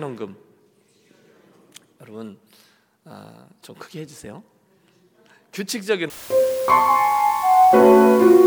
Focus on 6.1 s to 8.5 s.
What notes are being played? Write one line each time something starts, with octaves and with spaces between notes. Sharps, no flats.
C5
A5 C6 C#6
G#5
F#5
A3 C#4 F#4 B4
F4 F#4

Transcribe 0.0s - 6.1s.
헌금. 여러분 아, 좀 크게 해주세요. 규칙적인